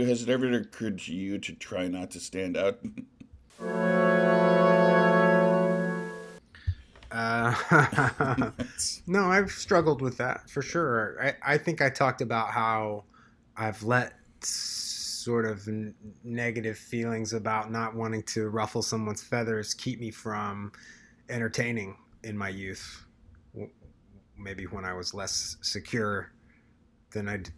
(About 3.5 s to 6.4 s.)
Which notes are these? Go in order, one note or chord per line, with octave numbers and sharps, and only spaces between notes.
F3 F#3 A3 A4 B4 C#5